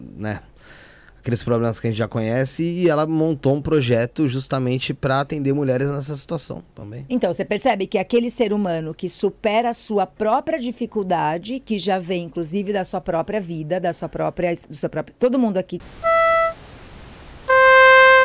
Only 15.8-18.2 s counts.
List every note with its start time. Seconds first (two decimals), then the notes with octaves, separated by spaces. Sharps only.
16.04 E5
17.50 C5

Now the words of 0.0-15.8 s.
né? Aqueles problemas que a gente já conhece e ela montou um projeto justamente para atender mulheres nessa situação também. Então, você percebe que aquele ser humano que supera a sua própria dificuldade, que já vem inclusive da sua própria vida, da sua própria, do seu próprio, todo mundo aqui